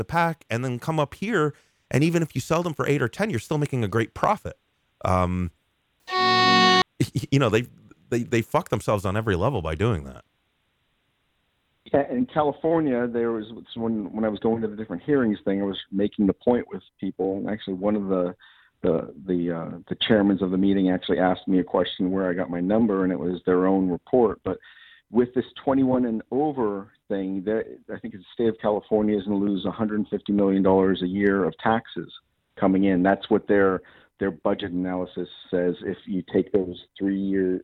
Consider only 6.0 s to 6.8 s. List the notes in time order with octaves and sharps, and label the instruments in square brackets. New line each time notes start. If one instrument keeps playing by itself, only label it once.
[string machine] A#2 F#3 A#3 C#4 [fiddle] F#4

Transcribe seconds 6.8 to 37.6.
you know, they they they fuck themselves on every level by doing that. Yeah, In California, there was when when I was going to the different hearings thing, I was making the point with people, and actually one of the the the uh, the chairmans of the meeting actually asked me a question where I got my number, and it was their own report. But with this 21 and over thing, I think the state of California is going to lose 150 million dollars a year of taxes coming in. That's what their their budget analysis says. If you take those three year,